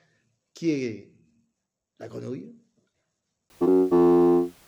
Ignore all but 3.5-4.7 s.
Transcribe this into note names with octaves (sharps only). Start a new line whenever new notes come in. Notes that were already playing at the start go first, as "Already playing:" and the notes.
F2
F#2
F2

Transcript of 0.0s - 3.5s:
Qui est la grenouille